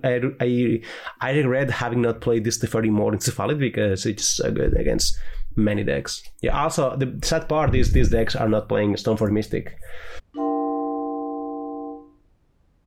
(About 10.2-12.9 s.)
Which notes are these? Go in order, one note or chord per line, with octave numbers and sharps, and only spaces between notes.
D4 F4 A#4 E5 G5 C6